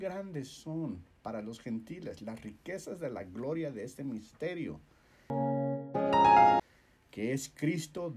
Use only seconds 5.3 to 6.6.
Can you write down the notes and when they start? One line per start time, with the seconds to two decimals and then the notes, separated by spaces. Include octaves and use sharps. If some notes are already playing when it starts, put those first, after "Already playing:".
Already playing: C#3 A#3 C#4 A#4
5.94 F3 G#3 C#4 G#4
6.13 A#5
6.25 G#5
6.36 F5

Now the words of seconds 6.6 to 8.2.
que es Cristo